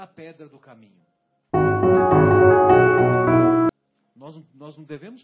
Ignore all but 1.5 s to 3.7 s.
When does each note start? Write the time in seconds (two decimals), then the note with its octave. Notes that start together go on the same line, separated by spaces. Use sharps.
1.53 G#1 F#4
1.83 F#2 F#3 F#4
1.97 G#4
2.11 G#1 F#4
2.31 F#4
2.41 F#2 F#3
2.50 G#4
2.69 B1 F#4
2.98 B2 F#3 F#4
3.27 B1 E4